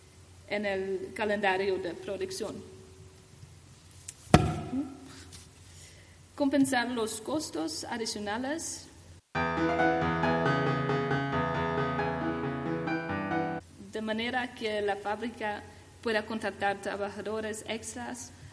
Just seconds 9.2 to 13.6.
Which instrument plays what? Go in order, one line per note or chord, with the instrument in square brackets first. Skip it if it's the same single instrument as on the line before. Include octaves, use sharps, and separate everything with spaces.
[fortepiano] E2 G5
E3
F5
E3 F#5
E2
E2 G#5
C#3
C#3
C#3
C#3
E2
E2
C#3
E2 G#5
E3
C#3
E3
E3 G5
G2
E3 F#5